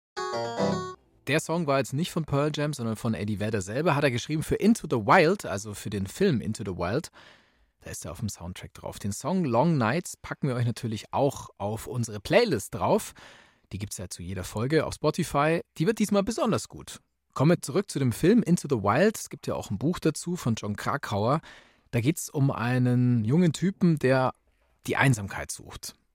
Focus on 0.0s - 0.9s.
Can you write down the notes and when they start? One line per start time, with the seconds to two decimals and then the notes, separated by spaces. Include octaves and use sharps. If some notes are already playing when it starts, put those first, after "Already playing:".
0.17 F#4 G#4
0.33 A#2 A#4
0.45 A#3
0.57 G2 C3 E3 F#3 G3 B3
0.72 F#4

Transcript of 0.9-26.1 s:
Der Song war jetzt nicht von Pearl Jam, sondern von Eddie Vedder selber. Hat er geschrieben für Into the Wild, also für den Film Into the Wild. Da ist er auf dem Soundtrack drauf. Den Song Long Nights packen wir euch natürlich auch auf unsere Playlist drauf. Die gibt es ja zu jeder Folge auf Spotify. Die wird diesmal besonders gut. Kommen wir zurück zu dem Film Into the Wild. Es gibt ja auch ein Buch dazu von John Krakauer. Da geht es um einen jungen Typen, der die Einsamkeit sucht.